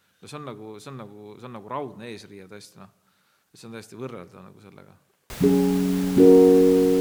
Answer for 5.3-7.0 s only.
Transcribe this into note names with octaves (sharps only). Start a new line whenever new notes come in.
F#3 C#4 G#4
F#3 C#4 F#4 A#4